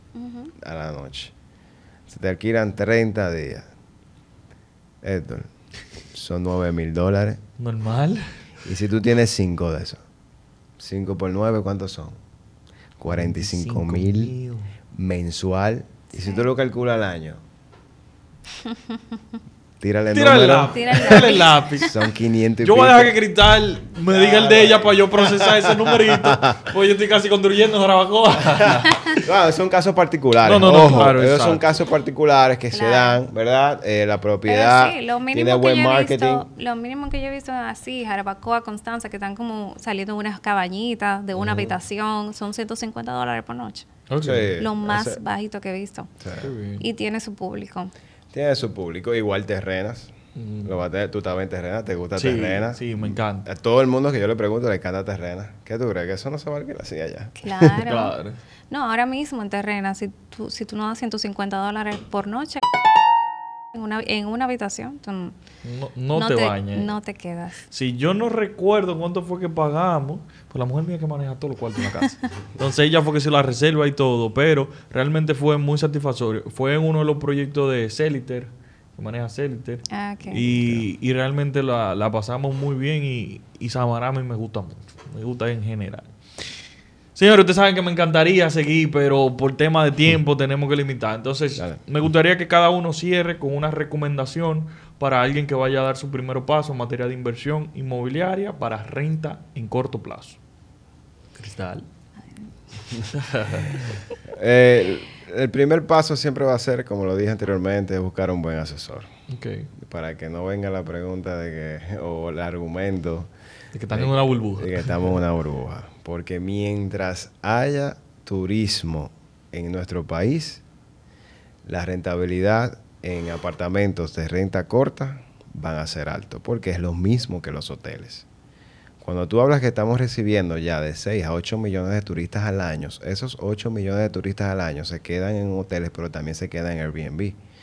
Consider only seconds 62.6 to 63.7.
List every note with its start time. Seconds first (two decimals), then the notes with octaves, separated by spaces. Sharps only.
62.63 B5
62.74 F#5
62.85 A5
62.96 A#5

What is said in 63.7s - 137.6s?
en una, en una habitación, tú No, no te, bañes. No te quedas. Si yo no recuerdo cuánto fue que pagamos, pues la mujer mía que maneja todos los cuartos en la casa. Entonces ella fue que se la reserva y todo, pero realmente fue muy satisfactorio. Fue en uno de los proyectos de Celiter, maneja Celiter. Ah, ok. Y, y realmente la, la pasamos muy bien y, y Samarami me gusta mucho. Me gusta en general. Señores, ustedes saben que me encantaría seguir, pero por tema de tiempo tenemos que limitar. Entonces, Dale. me gustaría que cada uno cierre con una recomendación para alguien que vaya a dar su primer paso en materia de inversión inmobiliaria para renta en corto plazo. Cristal. Eh, el primer paso siempre va a ser, como lo dije anteriormente, buscar un buen asesor. Para que no venga la pregunta de que, o el argumento De que están en una burbuja. de que estamos en una burbuja. Porque mientras haya turismo en nuestro país, la rentabilidad en apartamentos de renta corta van a ser alto, porque es lo mismo que los hoteles. Cuando tú hablas que estamos recibiendo ya de 6 a 8 millones de turistas al año, esos 8 millones de turistas al año se quedan en hoteles, pero también se quedan en Airbnb.